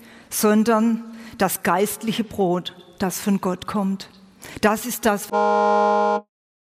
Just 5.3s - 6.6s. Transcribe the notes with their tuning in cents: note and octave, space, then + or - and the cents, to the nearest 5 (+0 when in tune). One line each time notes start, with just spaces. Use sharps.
G#3 +0 A#4 +5